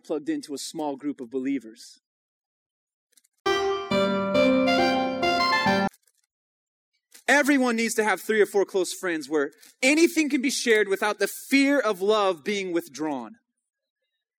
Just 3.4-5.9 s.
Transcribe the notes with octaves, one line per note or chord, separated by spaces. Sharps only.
F4 G4
G3 D5
C4 D5
F5
F4 G5
F4 F5
C6
A5
G3 G5